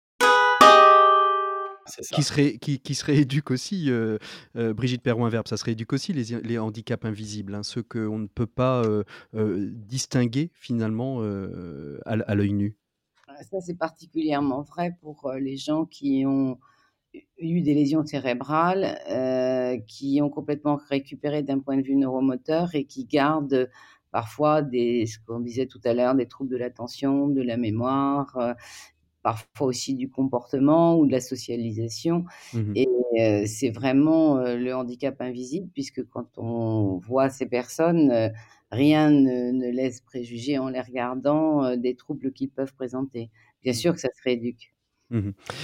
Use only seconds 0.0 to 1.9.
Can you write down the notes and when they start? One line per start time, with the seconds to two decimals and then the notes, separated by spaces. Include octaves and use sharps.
0.21 G#4 B4
0.61 G4 G#4 D#5 D6